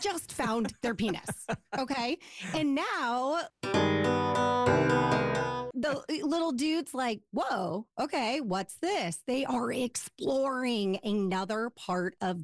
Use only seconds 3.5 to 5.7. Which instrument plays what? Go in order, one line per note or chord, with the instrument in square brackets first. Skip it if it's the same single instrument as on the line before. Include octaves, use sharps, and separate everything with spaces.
[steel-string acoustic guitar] G3
[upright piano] G2 D#3 G3 D4 G#4 [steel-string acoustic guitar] G#3
[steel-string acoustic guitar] B3
B3
[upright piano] C2 C3 D#3 [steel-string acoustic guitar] C4
[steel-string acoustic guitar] B3
G#3
B3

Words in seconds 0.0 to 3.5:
just found their penis. Okay. And now